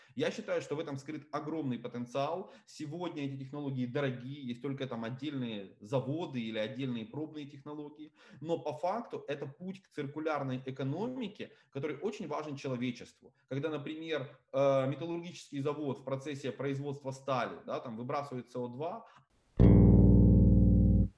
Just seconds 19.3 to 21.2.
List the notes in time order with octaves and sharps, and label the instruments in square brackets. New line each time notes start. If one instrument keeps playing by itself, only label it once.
[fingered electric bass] A#1 G2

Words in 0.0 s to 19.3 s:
Я считаю, что в этом скрыт огромный потенциал. Сегодня эти технологии дорогие, есть только там отдельные заводы или отдельные пробные технологии. Но по факту это путь к циркулярной экономике, который очень важен человечеству. Когда, например, э, металлургический завод в процессе производства стали да, там выбрасывает СО2,